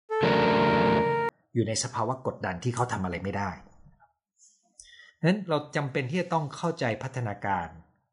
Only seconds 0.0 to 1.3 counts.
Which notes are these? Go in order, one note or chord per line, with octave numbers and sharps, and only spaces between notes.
A4
E2 C#3 F#3 A3 D4 A#4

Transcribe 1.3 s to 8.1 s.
อยู่ในสภาวะกดดันที่เขาทำอะไรไม่ได้นั้นเราจำเป็นที่จะต้องเข้าใจพัฒนาการ